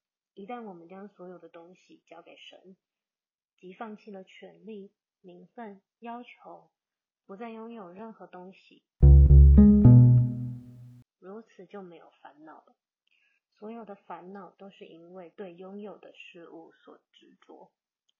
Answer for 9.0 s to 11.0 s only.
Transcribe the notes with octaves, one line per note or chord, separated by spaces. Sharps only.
C#2
C#2
G#3
B2